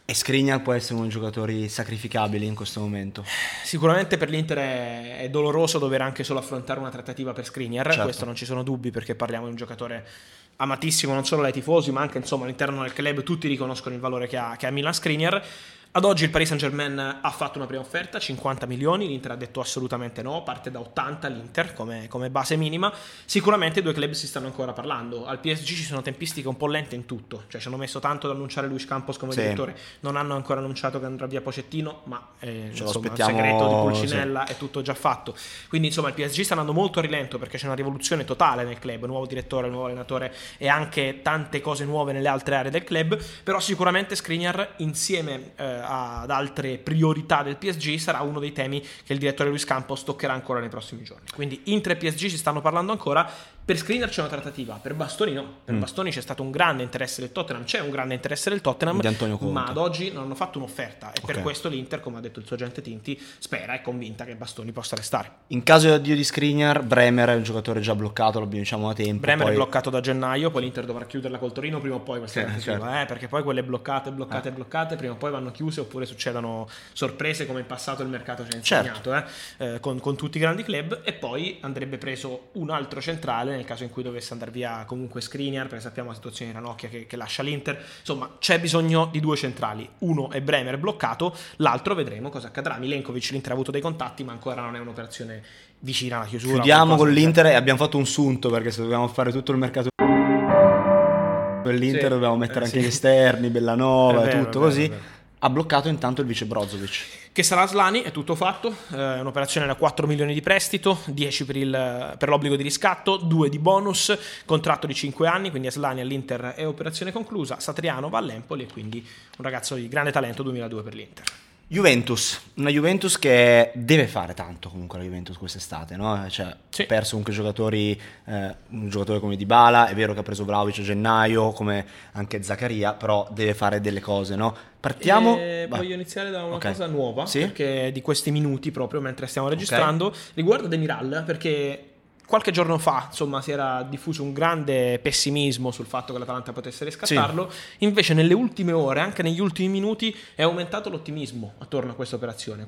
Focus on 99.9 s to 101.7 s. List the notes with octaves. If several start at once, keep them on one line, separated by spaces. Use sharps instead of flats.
C#3 G#3 G4
A1 G2 D5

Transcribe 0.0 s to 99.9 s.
E Skriniar può essere uno dei giocatori sacrificabili in questo momento. Sicuramente per l'Inter è, è doloroso dover anche solo affrontare una trattativa per Skriniar, Certo. questo non ci sono dubbi perché parliamo di un giocatore amatissimo non solo dai tifosi ma anche insomma all'interno del club tutti riconoscono il valore che ha, che ha Milan Skriniar. Ad oggi il Paris Saint Germain ha fatto una prima offerta, 50 milioni, l'Inter ha detto assolutamente no, parte da 80 l'Inter come, come base minima. Sicuramente i due club si stanno ancora parlando, al PSG ci sono tempistiche un po' lente in tutto, cioè ci hanno messo tanto ad annunciare Luis Campos come Sì. direttore, non hanno ancora annunciato che andrà via Pocettino, ma eh, Ce insomma, il segreto di Pulcinella è tutto già fatto. Quindi insomma il PSG sta andando molto a rilento perché c'è una rivoluzione totale nel club, nuovo direttore, nuovo allenatore e anche tante cose nuove nelle altre aree del club, però sicuramente Skriniar insieme eh, ad altre priorità del PSG sarà uno dei temi che il direttore Luis Campos toccherà ancora nei prossimi giorni. Quindi Inter e PSG si stanno parlando ancora, per Skriniar c'è una trattativa, per Bastoni no. Per mm. Bastoni c'è stato un grande interesse del Tottenham, c'è un grande interesse del Tottenham, ma ad oggi non hanno fatto un'offerta e okay. per questo l'Inter, come ha detto il suo agente Tinti, spera e è convinta che Bastoni possa restare. In caso di addio di Skriniar, Bremer è un giocatore già bloccato, lo diciamo da tempo. Bremer poi... è bloccato da gennaio, poi l'Inter dovrà chiuderla col Torino prima o poi questa sì, certo. eh, perché poi quelle bloccate, bloccate, eh. bloccate, prima o poi vanno chiuse oppure succedono sorprese come in passato il mercato ci ha insegnato, certo. eh, eh, con, con tutti i grandi club e poi andrebbe preso un altro centrale nel caso in cui dovesse andare via comunque Skriniar, perché sappiamo la situazione di Ranocchia che, che, lascia l'Inter. Insomma, c'è bisogno di due centrali. Uno è Bremer bloccato, l'altro vedremo cosa accadrà. Milenkovic l'Inter ha avuto dei contatti, ma ancora non è un'operazione vicina alla chiusura. Chiudiamo con l'Inter e abbiamo fatto un sunto perché se dobbiamo fare tutto il mercato